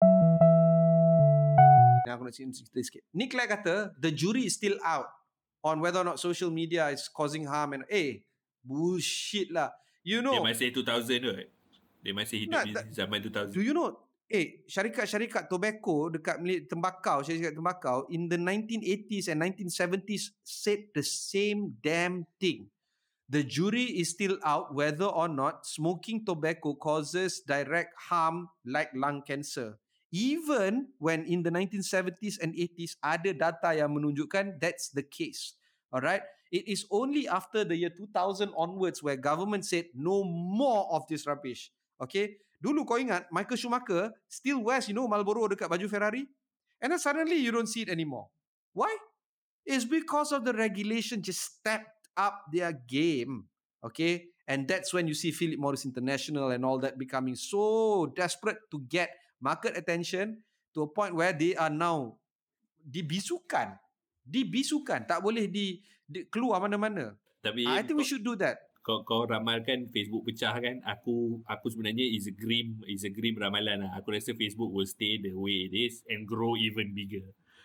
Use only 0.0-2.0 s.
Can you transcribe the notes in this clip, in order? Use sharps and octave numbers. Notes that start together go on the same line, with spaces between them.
F#3 E5
E3
E3 E5
D3
C#3 F#5
B2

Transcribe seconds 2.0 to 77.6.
Aku nak cerita sikit. Nick Clegg kata the jury is still out on whether or not social media is causing harm and eh bullshit lah. You know, masih 2000 tu. eh. Dia masih hidup Nak, di zaman 2000. do you know eh syarikat-syarikat tobacco dekat milik tembakau, syarikat tembakau in the 1980s and 1970s said the same damn thing. The jury is still out whether or not smoking tobacco causes direct harm like lung cancer. Even when in the 1970s and 80s ada data yang menunjukkan that's the case. Alright? It is only after the year 2000 onwards where government said no more of this rubbish. Okay? Dulu kau ingat Michael Schumacher still wears you know Marlboro dekat baju Ferrari? And then suddenly you don't see it anymore. Why? It's because of the regulation just stepped up their game. Okay? And that's when you see Philip Morris International and all that becoming so desperate to get market attention to a point where they are now dibisukan. Dibisukan. Tak boleh di, di keluar mana-mana. Tapi I think we should do that. kau kau ramalkan Facebook pecah kan aku aku sebenarnya is a grim is a grim ramalan lah. aku rasa Facebook will stay the way it is and grow even bigger